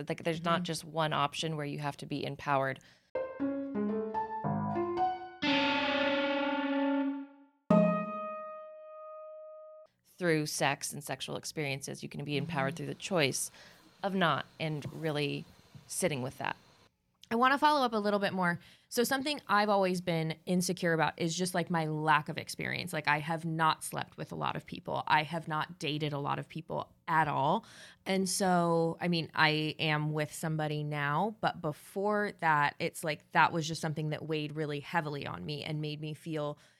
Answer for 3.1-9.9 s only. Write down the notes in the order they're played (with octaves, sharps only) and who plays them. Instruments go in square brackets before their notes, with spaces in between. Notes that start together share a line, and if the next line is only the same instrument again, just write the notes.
[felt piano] C5
C#4
G#3
A3
A5
G#1
F4
F#5
[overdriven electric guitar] C#4 D4
[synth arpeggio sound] F3 G#3 A3 [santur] D#5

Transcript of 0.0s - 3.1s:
Like there's not mm-hmm. just one option where you have to be empowered